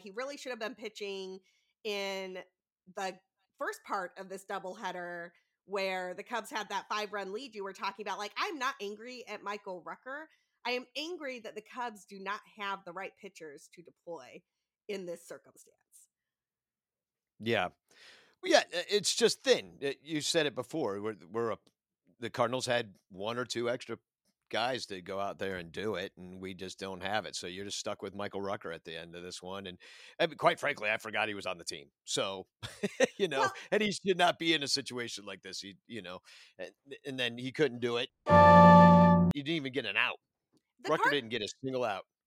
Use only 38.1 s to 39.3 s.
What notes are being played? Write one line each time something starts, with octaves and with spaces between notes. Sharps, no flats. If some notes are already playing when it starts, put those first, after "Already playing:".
F#2 F3 A#3 D5 A5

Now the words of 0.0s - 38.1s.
He really should have been pitching in the first part of this doubleheader where the Cubs had that five run lead you were talking about. Like, I'm not angry at Michael Rucker. I am angry that the Cubs do not have the right pitchers to deploy in this circumstance. Yeah. Yeah, it's just thin. You said it before. We're, we're a, the Cardinals had one or two extra guys to go out there and do it, and we just don't have it. So you're just stuck with Michael Rucker at the end of this one. And, and quite frankly, I forgot he was on the team. So you know, well, and he should not be in a situation like this. He, you know, and, and then he couldn't do it.